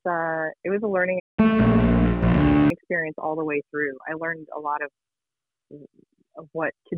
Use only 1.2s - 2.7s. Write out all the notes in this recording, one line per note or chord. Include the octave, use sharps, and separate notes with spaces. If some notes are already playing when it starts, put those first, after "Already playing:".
A3
A#1
A#1
D2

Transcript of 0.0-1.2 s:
uh, it was a learning